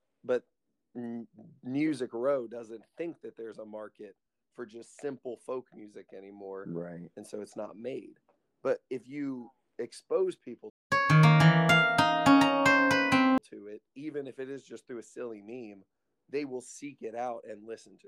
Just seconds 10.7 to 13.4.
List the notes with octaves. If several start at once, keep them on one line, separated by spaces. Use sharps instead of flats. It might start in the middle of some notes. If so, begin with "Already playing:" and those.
C#5
D#3
A#3
E3
F5
D#4
C#4
A#5
C5
B4
C4